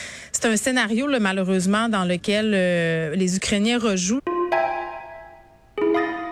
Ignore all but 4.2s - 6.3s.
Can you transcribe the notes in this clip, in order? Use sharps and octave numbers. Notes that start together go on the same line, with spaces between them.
F4
E5 G5 G#5 A#5 G#6
E4 G#4
F5 B5 D#6 A6 A#6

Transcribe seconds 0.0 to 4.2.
C'est un scénario, là, malheureusement, dans lequel euh, les Ukrainiens rejouent.